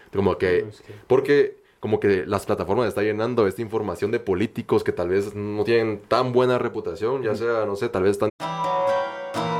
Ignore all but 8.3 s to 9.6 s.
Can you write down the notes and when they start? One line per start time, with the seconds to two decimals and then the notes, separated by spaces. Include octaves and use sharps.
8.40 E3 G3 E4
8.64 F#3
8.87 C#5 F5 G5 B5
9.34 A#2 E3 A#3 E4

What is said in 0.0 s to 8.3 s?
Como que, Es que- porque como que las plataformas están llenando esta información de políticos que tal vez no tienen tan buena reputación, ya sea, no sé, tal vez están